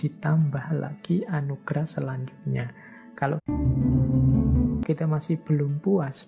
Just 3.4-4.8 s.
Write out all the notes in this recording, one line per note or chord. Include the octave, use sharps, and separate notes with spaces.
D2 D4
C3
D2 B3
C4
C3
D2 C4
D2 A3
D2
B3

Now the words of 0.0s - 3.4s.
ditambah lagi anugerah selanjutnya. Kalau